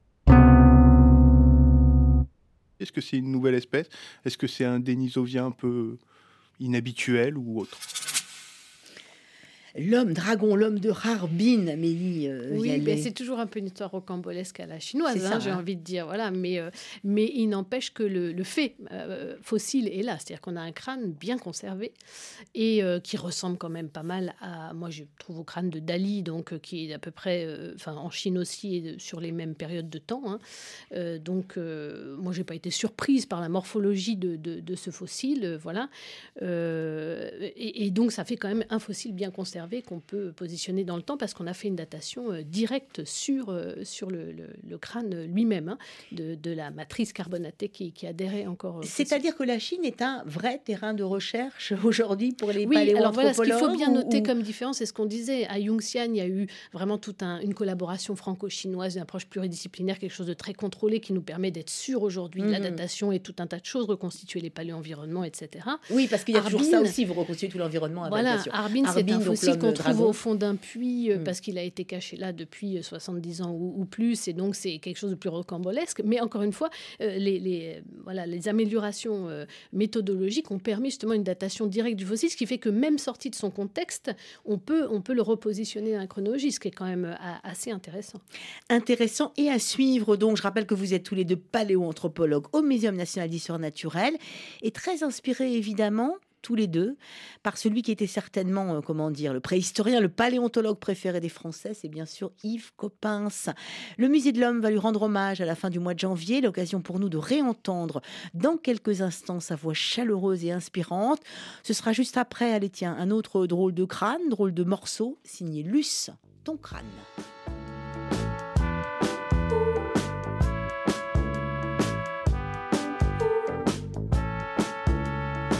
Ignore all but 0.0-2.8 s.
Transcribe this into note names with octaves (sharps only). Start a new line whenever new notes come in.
C#2 C3 B3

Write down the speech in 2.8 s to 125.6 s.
Est-ce que c'est une nouvelle espèce? Est-ce que c'est un dénisovien un peu inhabituel ou autre? L'homme dragon, l'homme de Harbin, Amélie. Euh, oui, mais c'est toujours un peu une histoire rocambolesque à la chinoise, hein, j'ai hein. envie de dire. Voilà, mais, euh, mais il n'empêche que le, fait euh, fossile est là, c'est-à-dire qu'on a un crâne bien conservé et qui ressemble quand même pas mal à, moi je trouve au crâne de Dali, donc qui est à peu près, enfin en Chine aussi, sur les mêmes périodes de temps. Hein. donc moi j'ai pas été surprise par la morphologie de, de, ce fossile, voilà. Et, et, donc ça fait quand même un fossile bien conservé qu'on peut positionner dans le temps parce qu'on a fait une datation euh, directe sur, euh, sur le, crâne lui-même hein, de, la matrice carbonatée qui, qui adhérait encore. C'est-à-dire que la Chine est un vrai terrain de recherche aujourd'hui pour les oui, alors voilà, ce qu'il faut bien noter comme différence, c'est ce qu'on disait. À Yongxian, il y a eu vraiment toute une collaboration franco-chinoise, une approche pluridisciplinaire, quelque chose de très contrôlé qui nous permet d'être sûr aujourd'hui de la mhm. datation et tout un tas de choses, reconstituer les paléenvironnements, etc. Oui, parce qu'il y a toujours ça aussi, vous reconstituez tout l'environnement. Voilà, Harbin, c'est un fossile qu'on trouve au fond d'un puits euh, mm. parce qu'il a été caché là depuis 70 euh, ans ou, plus, et donc c'est quelque chose de plus rocambolesque. Mais encore une fois, euh, les, voilà, les améliorations méthodologiques ont permis justement une datation directe du fossile, ce qui fait que même sorti de son contexte, on peut, on peut le repositionner dans la chronologie, ce qui est quand même assez intéressant. Intéressant et à suivre. Donc, je rappelle que vous êtes tous les deux paléoanthropologues au Muséum national d'histoire naturelle et très inspirés évidemment tous les deux, par celui qui était certainement, euh, comment dire, le préhistorien, le paléontologue préféré des Français, c'est bien sûr Yves Coppens. Le Musée de l'Homme va lui rendre hommage à la fin du mois de janvier, l'occasion pour nous de réentendre dans quelques instants sa voix chaleureuse et inspirante. Ce sera juste après, allez tiens, un autre drôle de crâne, drôle de morceau, signé Luce, ton crâne.